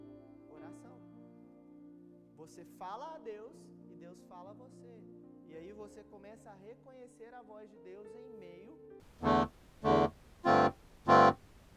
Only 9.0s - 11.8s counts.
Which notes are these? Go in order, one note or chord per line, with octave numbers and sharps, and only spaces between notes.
E2 D3 A3
E2 D3 A3
G2 D3 A3 C4 F4
G2 D3 A3 C4 F4